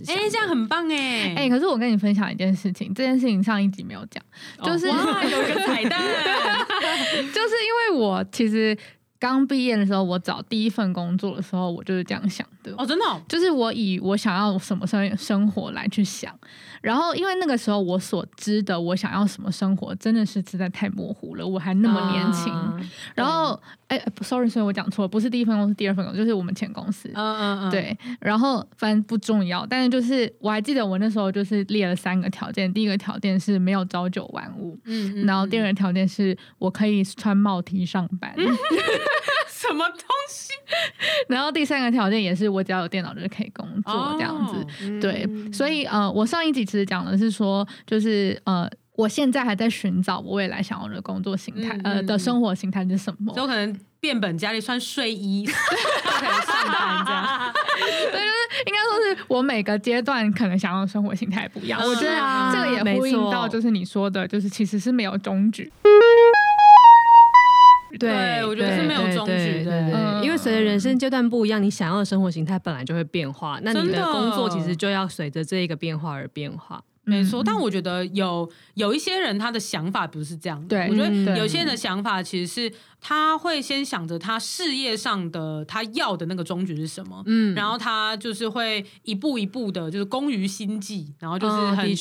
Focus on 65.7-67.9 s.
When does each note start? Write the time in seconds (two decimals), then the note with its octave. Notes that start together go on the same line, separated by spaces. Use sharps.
65.85 G#4
66.01 A#4
66.17 A#4
66.33 G#5
66.58 G#5
66.77 B5
66.84 A#5
67.34 B5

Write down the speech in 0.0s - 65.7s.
哎、欸，这样很棒哎！哎、欸，可是我跟你分享一件事情，这件事情上一集没有讲，就是、哦、有一个彩蛋，就是因为我其实刚毕业的时候，我找第一份工作的时候，我就是这样想的。哦，真的、哦，就是我以我想要什么生生活来去想。然后，因为那个时候我所知的我想要什么生活，真的是实在太模糊了。我还那么年轻，啊、然后，哎，sorry，所以我讲错了，不是第一份工作，是第二份公司，就是我们前公司。嗯嗯嗯。对，然后反正不重要，但是就是我还记得我那时候就是列了三个条件，第一个条件是没有朝九晚五，嗯，嗯，然后第二个条件是我可以穿帽 T 上班。嗯什么东西？然后第三个条件也是我只要有电脑就是可以工作这样子，哦、对，嗯、所以呃，我上一集其实讲的是说，就是呃，我现在还在寻找我未来想要的工作形态，嗯嗯、呃的生活形态是什么？有可能变本加厉穿睡衣就可以上班这样。对，就是应该说是我每个阶段可能想要的生活形态不一样。我觉得这个也呼应到，就是你说的，就是其实是没有终局。